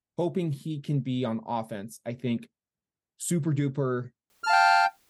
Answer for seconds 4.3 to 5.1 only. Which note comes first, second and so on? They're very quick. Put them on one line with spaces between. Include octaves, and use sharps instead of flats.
F6 A5 F5 G5